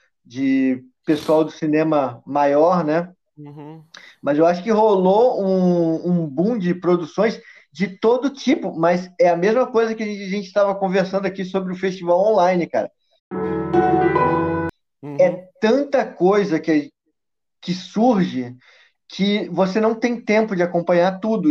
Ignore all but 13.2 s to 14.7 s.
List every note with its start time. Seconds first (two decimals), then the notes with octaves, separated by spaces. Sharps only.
13.31 E2 D3 F#3
13.73 E2 D3 F#3 F#4
13.88 F#4
14.01 G4
14.15 F#2 E3 B3 B4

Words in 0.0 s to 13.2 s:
de pessoal do cinema maior, né? Uhum. Mas eu acho que rolou um, um boom de produções de todo tipo, mas é a mesma coisa que a gente estava conversando aqui sobre o festival online, cara.